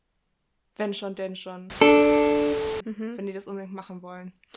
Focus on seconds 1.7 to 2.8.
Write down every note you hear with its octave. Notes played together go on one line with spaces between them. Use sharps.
D4 A4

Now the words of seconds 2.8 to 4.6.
Mhm. Wenn die das unbedingt machen wollen.